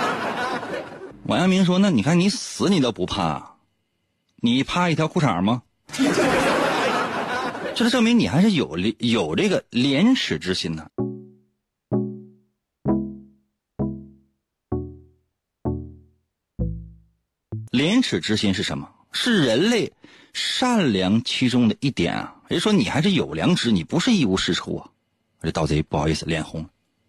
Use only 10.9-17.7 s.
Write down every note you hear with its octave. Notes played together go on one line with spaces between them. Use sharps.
B2 G#3 C#4 F#4
B2 G#3 C#4 F#4
D2 C#3 G#3 B3 E4
D2 C#3 G#3 B3 E4
E2 B2 A3 D4 F#4
E2 B2 A3 D4 F#4
B1 A2 E3
A2